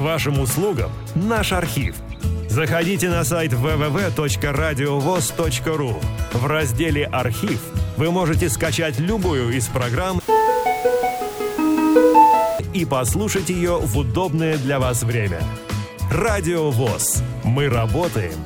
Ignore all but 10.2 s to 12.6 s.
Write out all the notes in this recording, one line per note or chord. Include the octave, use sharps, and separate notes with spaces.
A4
B4
F#5
B4
F#5
G#4
G#4
D#4
D#4
B4
A5
E5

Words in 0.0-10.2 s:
вашим услугам наш архив. Заходите на сайт www.radiovoz.ru. В разделе «Архив» вы можете скачать любую из программ